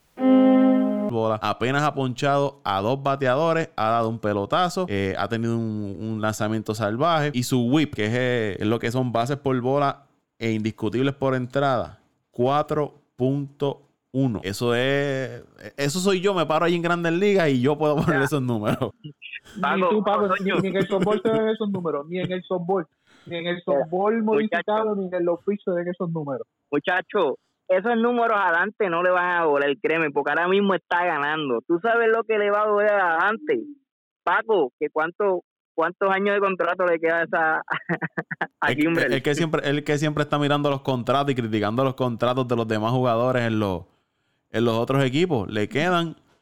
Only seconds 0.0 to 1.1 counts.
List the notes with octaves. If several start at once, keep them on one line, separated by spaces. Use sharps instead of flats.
G#3 C4